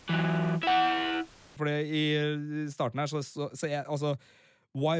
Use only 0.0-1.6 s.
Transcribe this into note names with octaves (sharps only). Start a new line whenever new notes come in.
E3 F#3
E4 F#5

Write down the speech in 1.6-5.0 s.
for i starten her så, så, så er altså Why